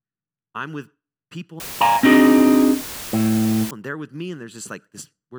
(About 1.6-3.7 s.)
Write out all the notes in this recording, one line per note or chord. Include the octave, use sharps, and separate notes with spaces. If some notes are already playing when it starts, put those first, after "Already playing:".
F5 G#5 A#5
C4 D4 D#4 F#4 G#4
A2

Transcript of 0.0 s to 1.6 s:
I'm with people